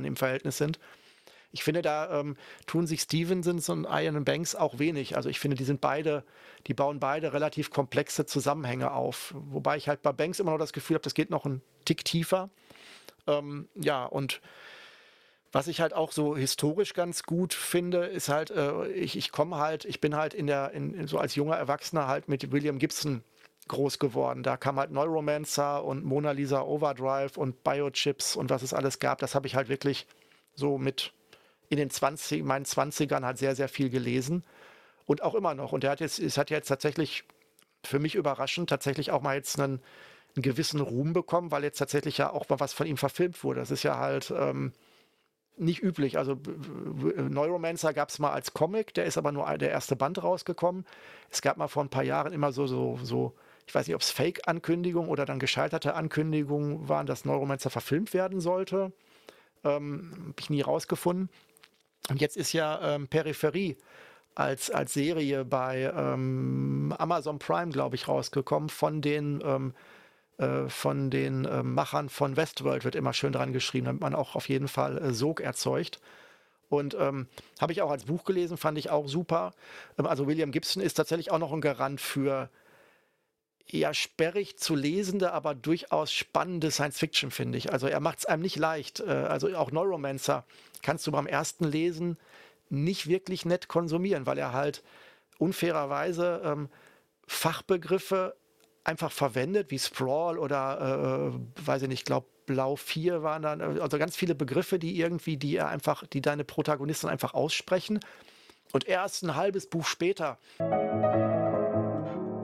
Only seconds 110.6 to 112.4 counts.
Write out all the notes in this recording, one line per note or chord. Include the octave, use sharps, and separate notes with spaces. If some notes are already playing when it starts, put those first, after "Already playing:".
Already playing: A2 E3 C#5 E5
G#3 D#5 F#5
A2
D#5
A2 C#5 E5
E3
E5
G#3 C5 D#5
A2
D#3
F#3